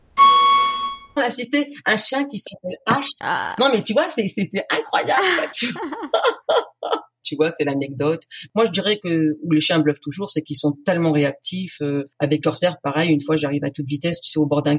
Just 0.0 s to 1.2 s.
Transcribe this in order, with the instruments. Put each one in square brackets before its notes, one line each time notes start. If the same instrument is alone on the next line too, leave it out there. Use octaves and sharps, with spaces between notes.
[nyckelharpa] C#6